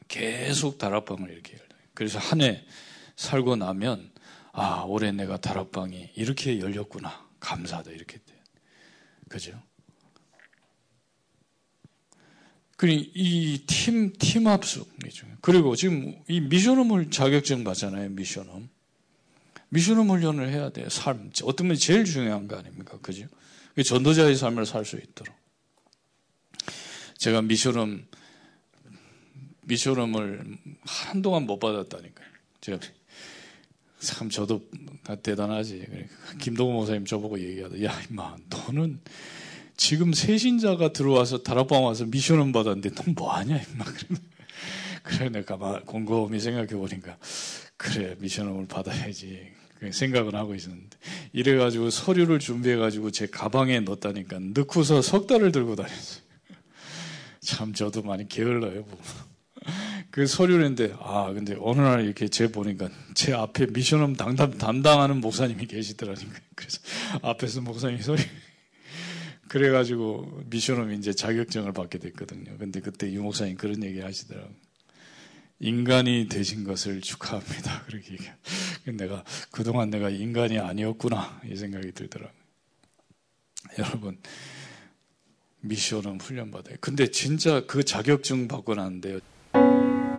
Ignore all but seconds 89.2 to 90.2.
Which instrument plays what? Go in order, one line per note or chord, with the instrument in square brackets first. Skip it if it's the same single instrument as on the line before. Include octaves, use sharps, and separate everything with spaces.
[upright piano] B3 C#4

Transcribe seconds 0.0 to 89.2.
계속 다락방을 이렇게 열다. 그래서 한 해 살고 나면 아 올해 내가 다락방이 이렇게 열렸구나 감사하다 이렇게 돼. 그죠? 그이팀 팀 합숙이죠. 그리고 지금 이 미션홈을 자격증 받잖아요. 미션홈. 미션홈 훈련을 해야 돼요. 삶. 어떤 면 제일 중요한 거 아닙니까? 그죠? 전도자의 삶을 살 수 있도록. 제가 미션홈 미션홈을 한동안 못 받았다니까요. 제가 참 저도 대단하지. 김동호 목사님 저보고 얘기하다. 야, 임마, 너는 지금 새신자가 들어와서 다락방 와서 미션은 받았는데 넌 뭐하냐 임마. 그래 내가 막 곰곰이 생각해 보니까 그래 미션을 받아야지. 생각은 하고 있었는데. 이래 가지고 서류를 준비해 가지고 제 가방에 넣었다니까 넣고서 석 달을 들고 다녔어요. 참 저도 많이 게을러요 그 서류를 했는데 아 근데 어느 날 이렇게 제 보니까 제 앞에 미션을 담당, 담당하는 목사님이 계시더라니까. 그래서 앞에서 목사님이 소리 그래가지고 미션홈 이제 자격증을 받게 됐거든요. 근데 그때 유 목사님 그런 얘기 하시더라고요. 인간이 되신 것을 축하합니다. 그렇게 얘기. 내가 그동안 내가 인간이 아니었구나 이 생각이 들더라고요. 여러분 미션홈 훈련 받아요. 근데 진짜 그 자격증 받고 났는데요.